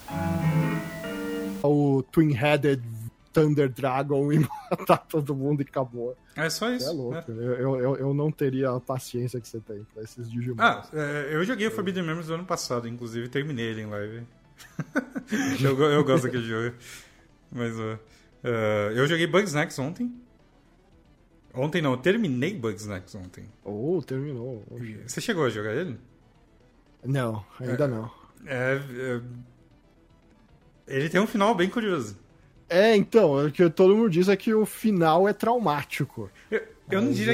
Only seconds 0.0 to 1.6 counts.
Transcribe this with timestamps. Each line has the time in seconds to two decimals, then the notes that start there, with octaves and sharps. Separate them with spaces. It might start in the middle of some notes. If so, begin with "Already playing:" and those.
0.08 F#2 E3 G3 C#4 E5 G#5
0.39 D#3 E3 C4 A4
0.59 E3 G#3 A3 D#4
0.75 E5
1.04 G3 A3 D4 A#4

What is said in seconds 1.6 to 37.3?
o Twin-Headed Thunder Dragon e matar todo mundo e acabou. É só isso. É louco. Né? Eu, eu, eu não teria a paciência que você tem pra esses Digimon. Ah, é, eu joguei o Forbidden Memories do ano passado, inclusive terminei ele em live. eu, eu gosto daquele jogo. Mas, uh, uh, eu joguei Bugsnax ontem. Ontem não, eu terminei Bugsnax ontem. Oh, terminou. Você chegou a jogar ele? Não, ainda é, não. É, é, ele tem um final bem curioso. É, então, o que todo mundo diz é que o final é traumático. Eu, eu não diria